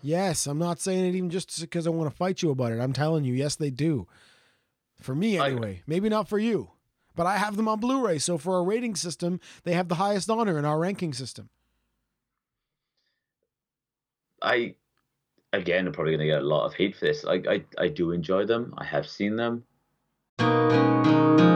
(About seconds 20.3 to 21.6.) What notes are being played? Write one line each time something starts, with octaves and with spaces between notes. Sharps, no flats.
B2 A#3 D#4
B2 G#3 C#4
D#3 G#3 D#4
F3 G#3 D#4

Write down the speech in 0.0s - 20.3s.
Yes, I'm not saying it even just because I want to fight you about it. I'm telling you, yes, they do. For me, anyway. Maybe not for you, but I have them on Blu-ray. So for our rating system, they have the highest honor in our ranking system. I again I'm probably going to get a lot of hate for this. I, I I do enjoy them. I have seen them,